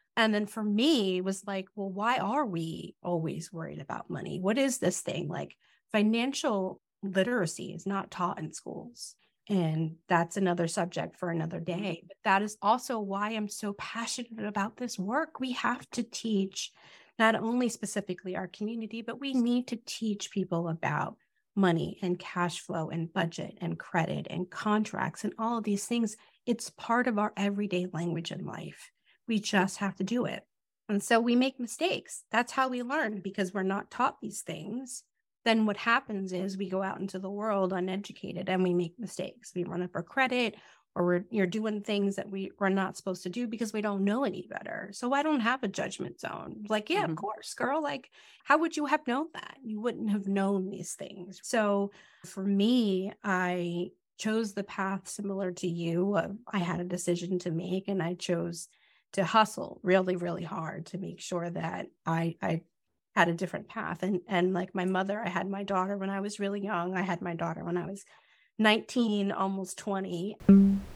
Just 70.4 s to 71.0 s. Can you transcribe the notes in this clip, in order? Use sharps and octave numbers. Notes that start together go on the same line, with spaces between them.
G3